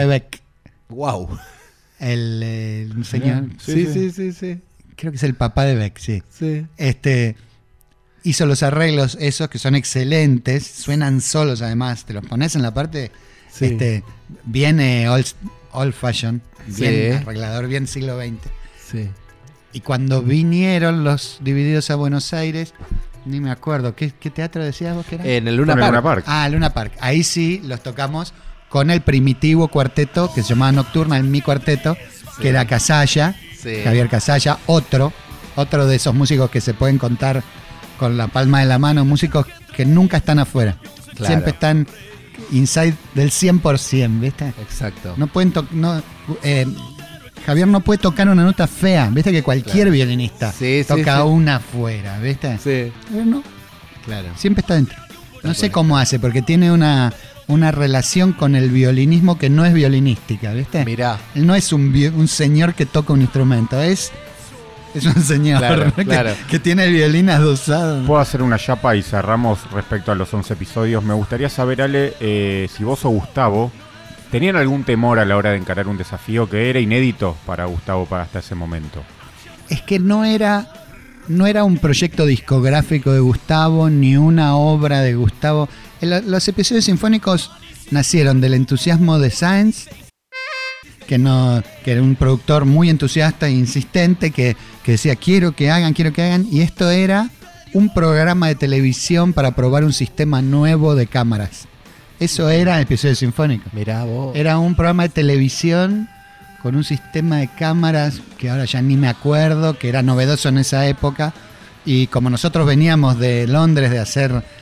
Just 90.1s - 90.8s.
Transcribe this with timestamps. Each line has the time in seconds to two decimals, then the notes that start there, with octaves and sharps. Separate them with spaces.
90.33 C5
90.47 D#5
90.53 C5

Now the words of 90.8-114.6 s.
que, no, que era un productor muy entusiasta e insistente, que, que decía quiero que hagan, quiero que hagan, y esto era un programa de televisión para probar un sistema nuevo de cámaras. Eso era el episodio sinfónico. Mirá vos. Era un programa de televisión con un sistema de cámaras que ahora ya ni me acuerdo, que era novedoso en esa época. Y como nosotros veníamos de Londres de hacer